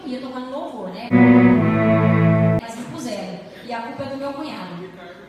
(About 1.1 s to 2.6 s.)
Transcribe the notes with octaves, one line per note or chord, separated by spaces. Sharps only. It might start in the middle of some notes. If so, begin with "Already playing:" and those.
Already playing: A#2 F#3 B3
A2 E3 A3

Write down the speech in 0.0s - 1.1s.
ia tocar no louvor, né?